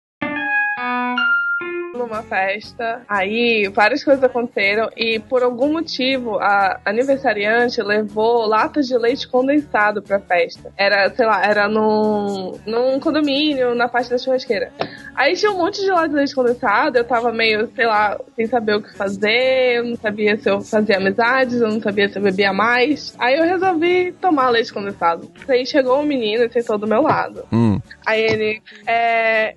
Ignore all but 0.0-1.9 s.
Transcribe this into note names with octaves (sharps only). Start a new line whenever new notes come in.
D4
G#5
B3
F6
F4